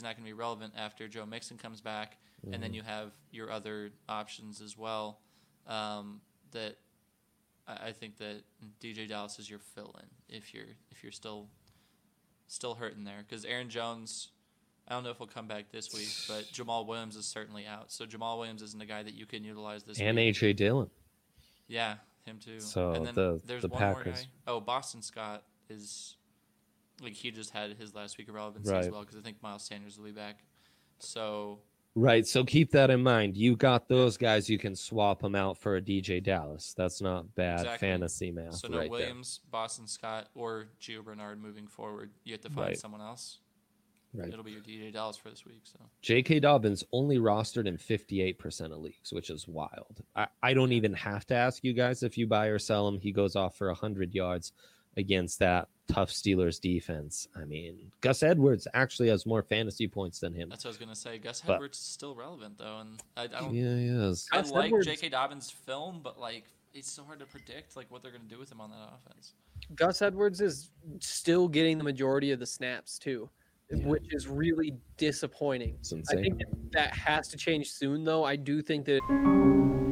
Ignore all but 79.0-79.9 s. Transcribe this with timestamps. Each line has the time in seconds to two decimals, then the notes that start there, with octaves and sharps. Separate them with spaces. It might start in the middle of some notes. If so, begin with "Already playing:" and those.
Already playing: C6
79.09 C#4
79.25 G3 C#6
79.41 C#2
79.56 C3
79.71 C#4